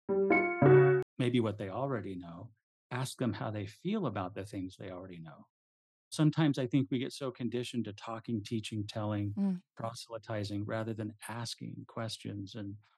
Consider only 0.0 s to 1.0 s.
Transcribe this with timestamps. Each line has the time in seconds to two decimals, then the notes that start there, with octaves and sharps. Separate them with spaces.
0.09 G3
0.30 F4 C#7
0.62 C#3 F#4